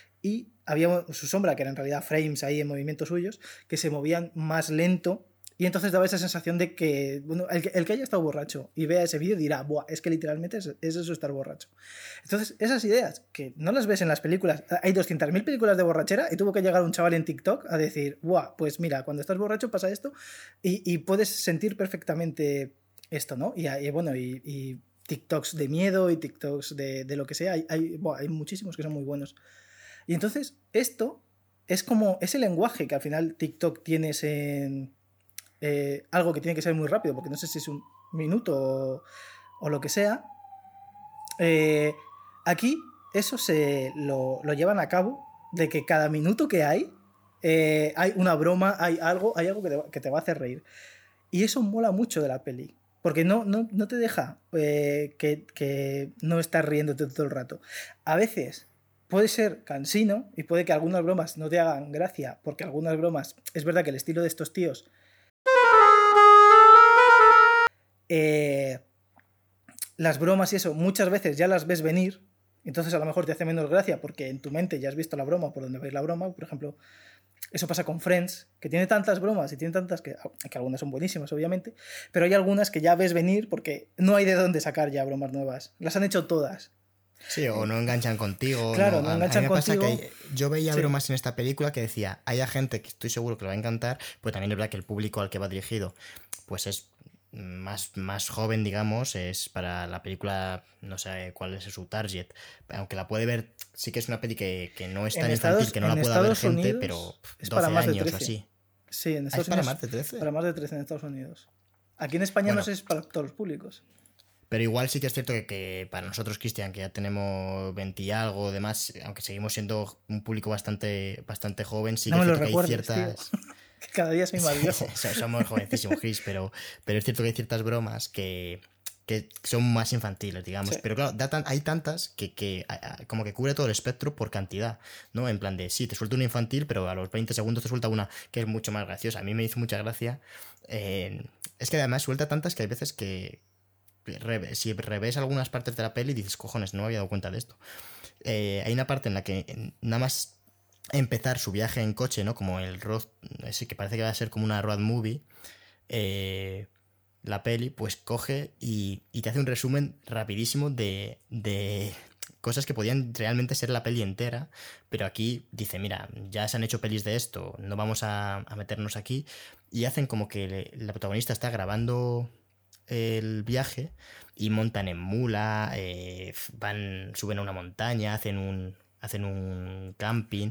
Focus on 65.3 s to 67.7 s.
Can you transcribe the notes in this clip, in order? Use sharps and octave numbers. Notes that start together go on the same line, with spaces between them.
C5
B4
A#4
A4
G#4
G#4
A4
A#4
B4
A#4
A4
A#4